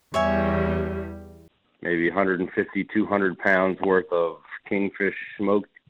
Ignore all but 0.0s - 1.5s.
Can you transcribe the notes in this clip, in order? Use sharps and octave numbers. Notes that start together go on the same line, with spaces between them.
E2 G3 C#5 E5 G#5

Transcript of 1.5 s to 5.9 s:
maybe 150, 200 pounds worth of kingfish, smoked